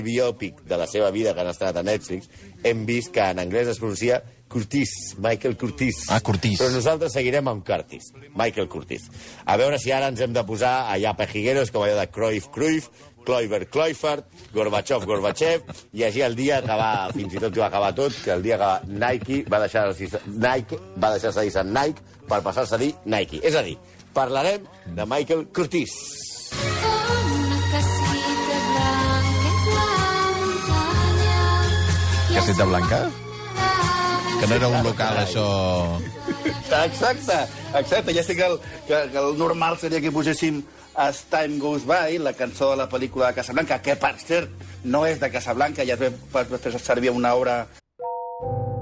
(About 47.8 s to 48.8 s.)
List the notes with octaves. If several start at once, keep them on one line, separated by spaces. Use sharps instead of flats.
B4 F5 A#5
G#1 B2 B4 C5 G5